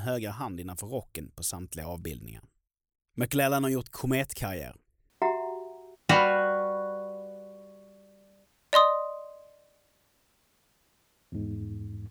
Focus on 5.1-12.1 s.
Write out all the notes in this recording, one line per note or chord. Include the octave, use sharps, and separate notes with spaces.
F#4 G4 E5 F#5 A#5
G3 F#4 B4 F5
D5 D#5 C6 D#6
E2 G#2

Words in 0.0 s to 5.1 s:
högra hand innanför rocken på samtliga avbildningar. McClellan har gjort kometkarriär.